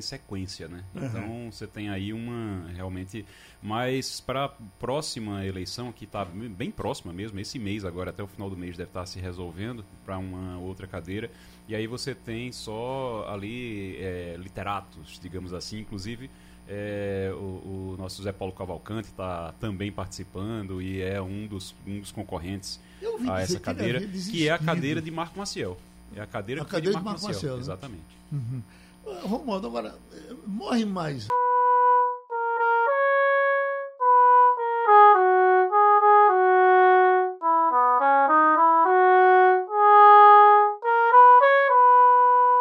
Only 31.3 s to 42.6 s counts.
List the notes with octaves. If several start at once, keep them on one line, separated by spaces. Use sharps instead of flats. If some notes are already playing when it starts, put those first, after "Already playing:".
Already playing: B4
A#4
A#4
C#5
B4
A#4
G#4
F#4
G#4
G#4
F#4
E4
B3
C#4
D#4
E4
F#4
G#4
A#4
B4
C#5
B4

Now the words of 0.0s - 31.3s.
sequência, né? Uhum. Então você tem aí uma realmente. Mas para a próxima eleição, que está bem próxima mesmo, esse mês agora, até o final do mês, deve estar tá se resolvendo para uma outra cadeira. E aí você tem só ali é, literatos, digamos assim, inclusive é, o, o, nosso Zé Paulo Cavalcante está também participando e é um dos, um dos concorrentes a essa cadeira, que, que, é a cadeira de Marco Maciel. É a cadeira, a cadeira de Marco, Marco Maciel. Maciel né? Exatamente. Uhum. Romualdo, agora, morre mais